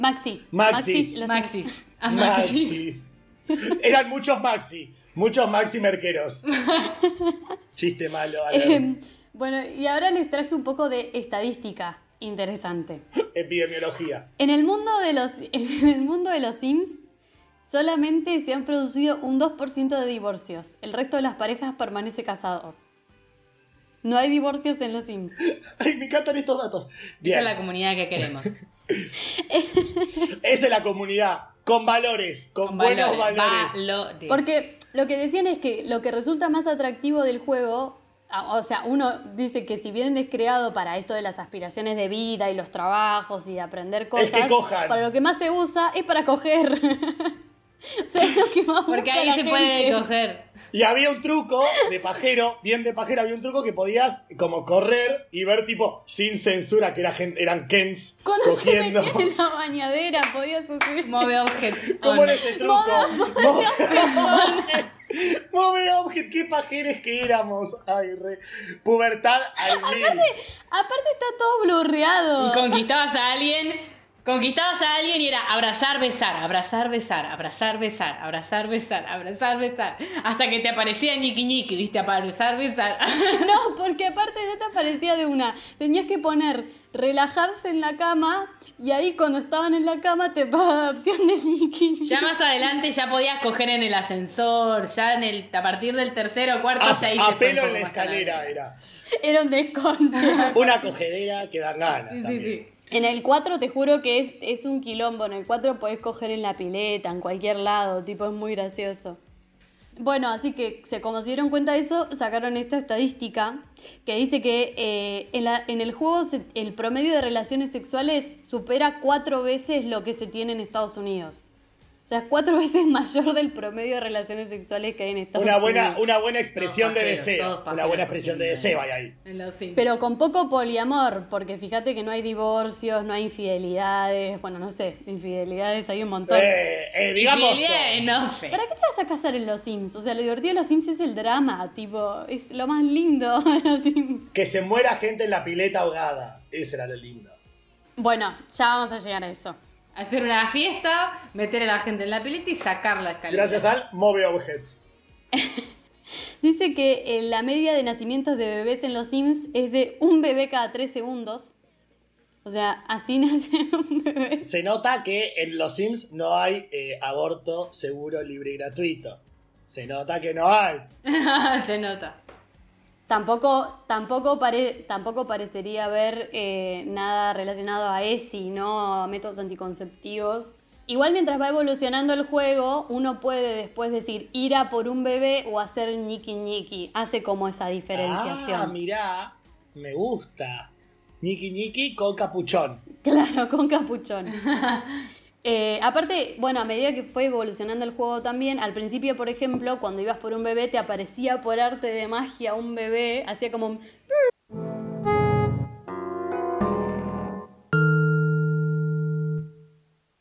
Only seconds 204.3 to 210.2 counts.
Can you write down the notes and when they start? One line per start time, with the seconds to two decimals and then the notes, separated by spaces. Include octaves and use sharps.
204.53 C3 E3 A3
205.05 F1 A#2 C#3 G#4
205.88 F#2 F4
206.31 G#4 B4 F#5
206.61 E1 G3 G#3 D5 A#5 C6
207.73 D#3 A4 F6